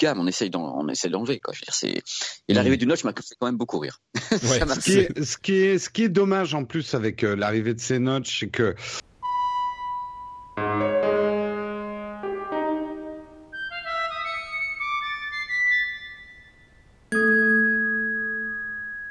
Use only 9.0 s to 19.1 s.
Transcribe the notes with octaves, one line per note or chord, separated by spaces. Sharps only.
B5
G#2
C#5
G#3
G4
D#4
G6
F5
E5
D#6
C#7
D6
A6
C7
B6
A6
A3 D#6 G#6